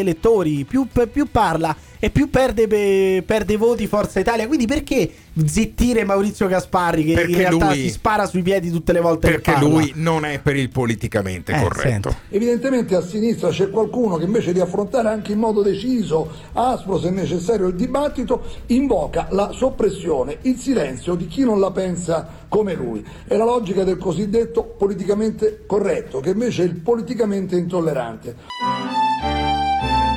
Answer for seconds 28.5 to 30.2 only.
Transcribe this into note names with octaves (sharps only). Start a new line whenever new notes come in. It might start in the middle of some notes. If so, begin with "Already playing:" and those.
Already playing: B5
C3 G3 B3
A5
D2 D3 A3 D4 G5
C2 B2 A3 C4 A5